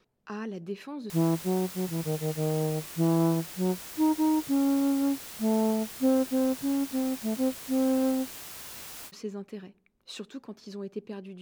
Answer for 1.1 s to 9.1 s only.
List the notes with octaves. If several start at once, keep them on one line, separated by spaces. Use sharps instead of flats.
E3
F#3
F#3
E3
D#3
D#3
D#3
E3
F#3
D#4
D#4
C#4
A3
C4
C4
C#4
C4
A3
C4
C4